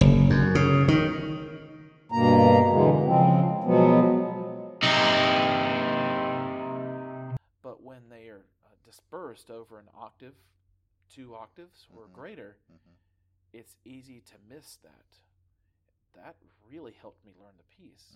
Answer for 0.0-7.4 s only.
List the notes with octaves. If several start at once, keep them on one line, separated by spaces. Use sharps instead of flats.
F#1
F#2
C#3
D#3
G2 B2 A#3 A#5
E2 B2 D3 E3 G#3
C#3 F3 G#3 C4
B2 F3 F#3 G#3 B3
C3 D#4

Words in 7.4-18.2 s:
But when they are uh, dispersed over an octave, two octaves, or Mhm. greater, Mhm. it's easy to miss that. That really helped me learn the piece.